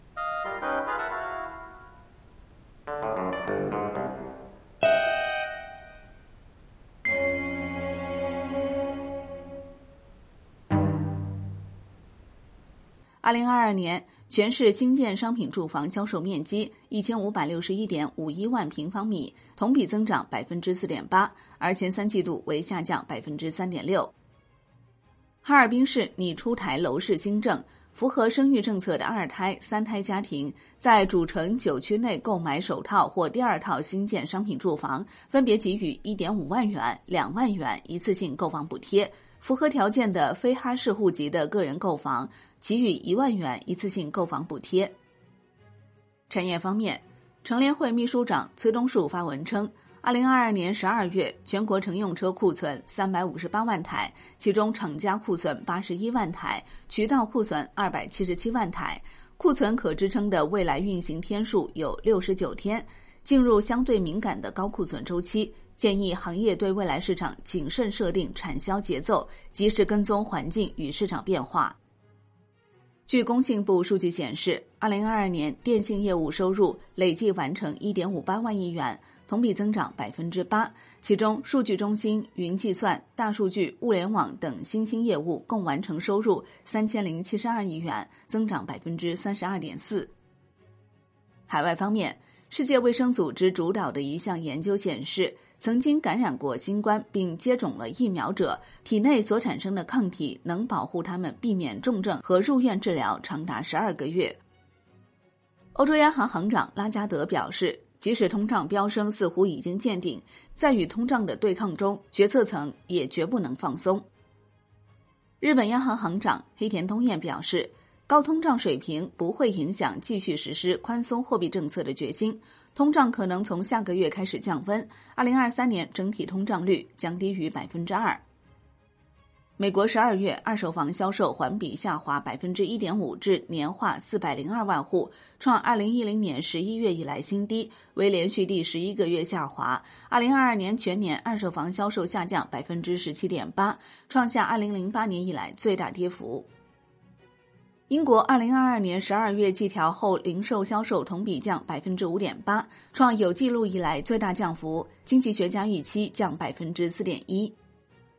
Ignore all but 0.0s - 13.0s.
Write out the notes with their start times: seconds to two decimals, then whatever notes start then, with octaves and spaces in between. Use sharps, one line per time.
0.17 D#5 F5
0.45 G3 F4 A#4 C6
0.62 C#4 D#4 B4 G5
0.87 F4 G#4 B4 F5
0.98 A#4 E5 F#5 A5
1.11 E4 F#4 F5
2.87 D3
3.03 A2
3.17 F#2
3.33 D5
3.48 G1
3.72 G#2
3.95 C2
4.83 D#5 E5 F#5 G5
7.05 F2 C#4 C7
10.70 G2 D#3